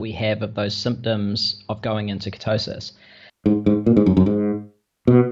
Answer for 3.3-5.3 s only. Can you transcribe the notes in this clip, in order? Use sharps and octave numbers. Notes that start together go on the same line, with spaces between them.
G#2
G#2
A#2
G#2
F#2
F#2
G#2
B2